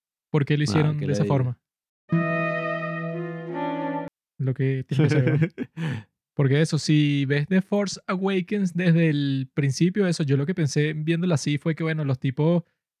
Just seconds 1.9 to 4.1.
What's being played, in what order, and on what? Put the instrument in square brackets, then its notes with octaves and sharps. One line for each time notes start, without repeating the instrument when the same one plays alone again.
[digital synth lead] E3 [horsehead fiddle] D#5 E5
[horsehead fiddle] F4
C#4 D4